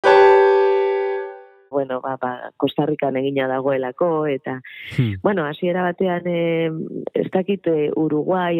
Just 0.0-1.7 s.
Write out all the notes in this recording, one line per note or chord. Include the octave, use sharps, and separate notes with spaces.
G4 B4 C#5 A5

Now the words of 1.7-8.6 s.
bueno, ba, ba, Kostarrikan egina dagoelako, eta, Hmm. bueno, hasiera batean, e, ez dakit eh, Uruguai